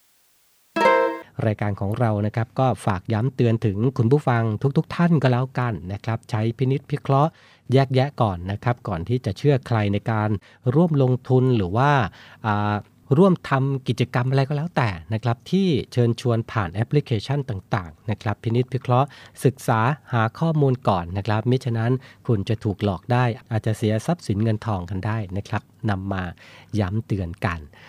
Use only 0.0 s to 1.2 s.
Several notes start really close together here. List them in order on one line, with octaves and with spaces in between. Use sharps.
E4 A#4 C5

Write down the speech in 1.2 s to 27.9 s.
รายการของเรานะครับก็ฝากย้ำเตือนถึงคุณผู้ฟังทุกๆทท่านก็แล้วกันนะครับใช้พินิษพิเคราะห์แยกแยะก่อนนะครับก่อนที่จะเชื่อใครในการร่วมลงทุนหรือว่าร่วมทำกิจกรรมอะไรก็แล้วแต่นะครับที่เชิญชวนผ่านแอปพลิเคชันต่างๆนะครับพินิจพิเคราะห์ศึกษาหาข้อมูลก่อนนะครับมิฉะนั้นคุณจะถูกหลอกได้ อาจจะเสียทรัพย์สินเงินทองกันได้นะครับนำมาย้ำเตือนกัน